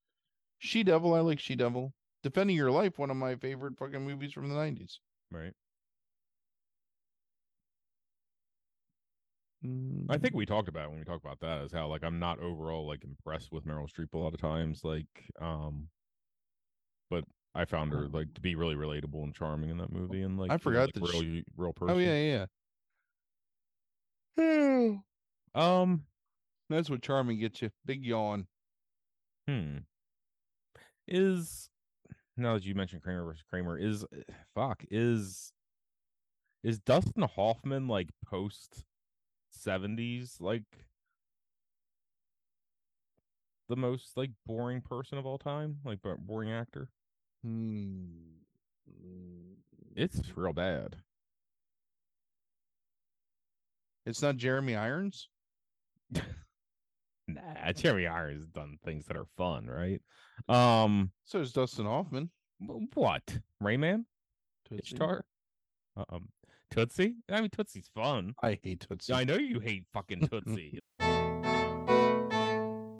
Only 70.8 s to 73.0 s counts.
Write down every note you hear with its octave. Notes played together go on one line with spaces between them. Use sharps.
E2 B2 A3 A4
E2 B2 F#3 A3 A4
B2 A3 F#4 B4
A2 A3 A4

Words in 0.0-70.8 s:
She Devil, I like She Devil. Defending Your Life, one of my favorite fucking movies from the 90s. right I think we talked about it when we talked about that is how like I'm not overall like impressed with Meryl Streep a lot of times like um but I found her like to be really relatable and charming in that movie and like I you know, forgot like, that real she- real person. Oh, yeah, yeah. Um That's what charming gets you. Big yawn. hmm is now that you mentioned Kramer versus Kramer is fuck is is Dustin Hoffman like post 70s like the most like boring person of all time like bo- boring actor Hmm. it's real bad It's not Jeremy Irons. Nah, Jeremy Irons has done things that are fun, right? Um, So is Dustin Hoffman. what? Rain Man, Tootsie. Ishtar, um, Tootsie. I mean, Tootsie's fun. I hate Tootsie. I know you hate fucking Tootsie.